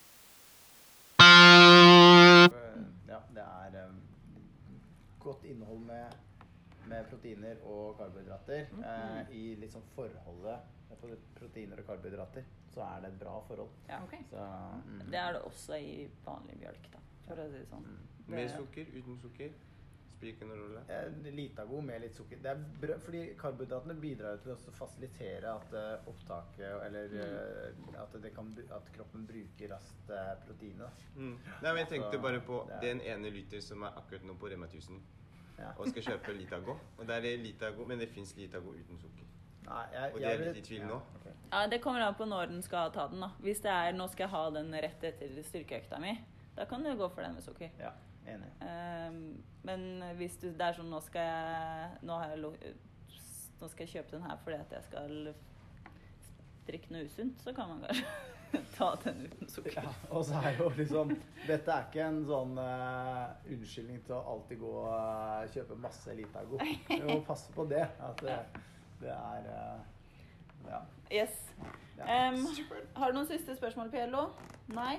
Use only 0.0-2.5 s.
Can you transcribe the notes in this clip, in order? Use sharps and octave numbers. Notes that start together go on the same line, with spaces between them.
F3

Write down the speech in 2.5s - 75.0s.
For, Ja, det er um, godt innhold med, med proteiner og karbohydrater. Mm. Eh, I liksom forholdet for proteiner og karbohydrater, så er det et bra forhold. ja. Okay. Så, mm. Det er det også i vanlig mjølk, da, for å si det sånn. Mm. Med sukker, uten sukker? Spiller noen rolle. Eh, Litago med litt sukker. Det er brød, fordi karbohydratene bidrar til å fasilitere at uh, opptaket Eller Mm. eh, at, det kan, at kroppen bruker raskt uh, proteinet. Mm. Nei, men jeg tenkte bare på det er- den ene liter som er akkurat nå på Rema 1000 Ja. og skal kjøpe Litago. Og der er Litago, men det fins Litago uten sukker. Nei, jeg, Og de er litt i tvil ja, nå. ok. Ja, Det kommer an på når den skal ta den. da. Hvis det er nå skal jeg ha den rett etter styrkeøkta mi, da kan du gå for den med sukker. Ja, enig. Um, men hvis du, det er sånn nå skal jeg nå, har jeg nå skal jeg kjøpe den her fordi at jeg skal drikke noe usunt, så kan man kanskje ta den uten sukker. Ja, og så er jo liksom Dette er ikke en sånn uh, unnskyldning til å alltid gå og kjøpe masse Litago. Vi må passe på det. At det, det er eh, Ja. Yes. Ja. Ehm, har du noen siste spørsmål, PLO? Nei?